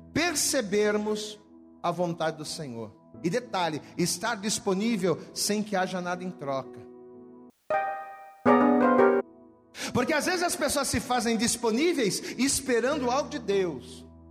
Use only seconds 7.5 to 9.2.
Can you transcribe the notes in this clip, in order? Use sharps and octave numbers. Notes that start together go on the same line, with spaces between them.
D#5 G5
B3 G#4 C#5 D5 A#5
B3 D4
B4 C5 F5
G4 A#4 C#5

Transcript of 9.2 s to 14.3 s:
Porque às vezes as pessoas se fazem disponíveis esperando algo de Deus.